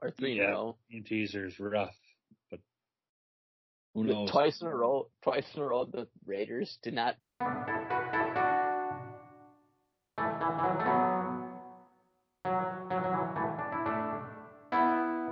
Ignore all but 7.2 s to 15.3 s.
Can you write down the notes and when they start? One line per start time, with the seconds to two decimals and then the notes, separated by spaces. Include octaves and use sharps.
7.40 B3
7.45 A3 D4
7.68 E4 A4
7.90 F#4 B4
8.13 E4 A4
8.36 D4 F#4
10.18 E3 A3
10.41 E3
10.58 E3
10.64 F#3
10.80 A3
10.86 F#3 B3
12.45 F#3
12.90 F#3
13.04 F#3
13.13 E3
13.36 E3 A3
13.59 D4
13.72 E4
13.86 A3 D4
14.72 B3 E4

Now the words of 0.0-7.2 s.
or three yeah, in a row. Theme teaser's rough, but who knows? Twice in a row, twice in a row the Raiders did not